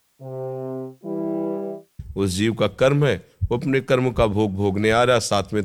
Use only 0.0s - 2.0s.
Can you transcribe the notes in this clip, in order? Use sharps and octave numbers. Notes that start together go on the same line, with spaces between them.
C3
E3 G3 E4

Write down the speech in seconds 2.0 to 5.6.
उस जीव का कर्म है, वो अपने कर्म का भोग भोगने आ रहा, साथ में